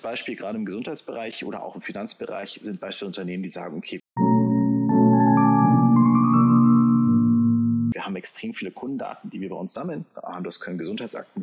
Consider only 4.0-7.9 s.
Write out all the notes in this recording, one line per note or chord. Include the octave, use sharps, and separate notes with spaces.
B2 F#3 A3 C#4 A#5
B2 F#3 A3 C#4 A5
G#5
A5
G#5
D6
C3 F3 A#3 D4
C6
C#6
D6
D#6
C3 F3 A#3 D4 E6
A2 F3 A#3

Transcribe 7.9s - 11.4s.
wir haben extrem viele Kundendaten, die wir bei uns sammeln. Das können Gesundheitsakten